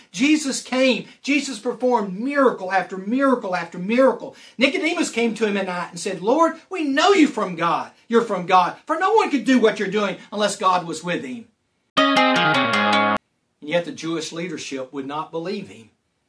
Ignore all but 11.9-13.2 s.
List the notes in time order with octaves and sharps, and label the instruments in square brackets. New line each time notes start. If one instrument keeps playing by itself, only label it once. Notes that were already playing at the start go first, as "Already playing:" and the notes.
[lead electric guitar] C#4 [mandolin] D#5
[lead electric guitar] C4 [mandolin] G#4
[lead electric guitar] F3 [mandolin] A#3
[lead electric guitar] D#3
[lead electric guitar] C3 [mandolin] C#4
[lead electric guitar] A#2
[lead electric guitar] G#2 [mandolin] G#4
[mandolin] C#4